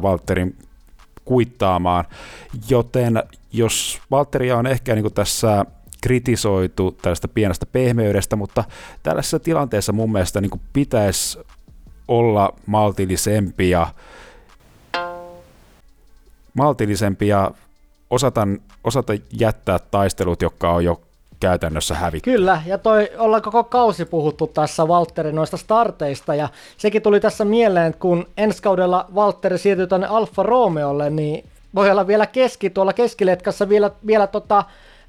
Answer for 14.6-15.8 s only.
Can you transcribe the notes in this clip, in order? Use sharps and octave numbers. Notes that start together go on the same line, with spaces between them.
F3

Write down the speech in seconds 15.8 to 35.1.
maltillisempi ja osata, osata jättää taistelut, jotka on jo käytännössä hävitty. Kyllä, ja toi ollaan koko kausi puhuttu tässä Valtterin noista starteista, ja sekin tuli tässä mieleen, kun ensi kaudella Valtteri siirtyi tänne Alfa Romeolle, niin voi olla vielä keski, tuolla keskiletkassa vielä, vielä tota,